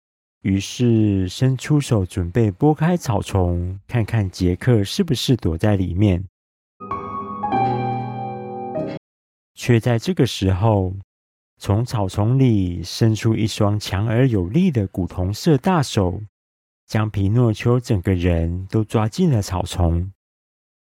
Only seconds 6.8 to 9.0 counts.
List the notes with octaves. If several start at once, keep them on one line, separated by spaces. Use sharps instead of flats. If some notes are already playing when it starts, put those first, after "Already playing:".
Already playing: G#2 G3 B3 D#6
C#6
G#5
B2 G#3 C#4 G5
D#3 G3 C#4 D#5